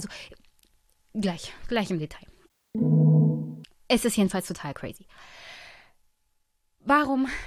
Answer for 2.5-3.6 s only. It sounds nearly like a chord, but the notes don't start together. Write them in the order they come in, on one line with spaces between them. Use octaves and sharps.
A3 B3 D#3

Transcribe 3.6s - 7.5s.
Es ist jedenfalls total crazy. Warum